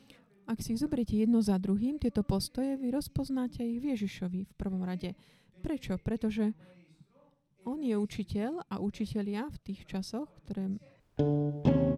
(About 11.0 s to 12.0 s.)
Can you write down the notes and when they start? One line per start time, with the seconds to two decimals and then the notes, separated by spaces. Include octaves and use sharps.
11.19 D3
11.65 D#2 C3 A#3 C#4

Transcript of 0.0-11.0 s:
ak si ich zoberiete jedno za druhým, tieto postoje, vy rozpoznáte ich v Ježišovi v prvom rade. Prečo? Pretože on je učiteľ a učitelia v tých časoch, ktoré